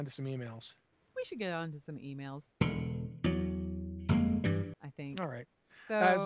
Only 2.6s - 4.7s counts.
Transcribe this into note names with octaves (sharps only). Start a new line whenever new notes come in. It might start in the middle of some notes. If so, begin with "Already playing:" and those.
E1 D3
E2 F#3
G1 F2 G#3 A#3
G2 E3 G3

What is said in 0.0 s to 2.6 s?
to some emails? We should get on to some emails,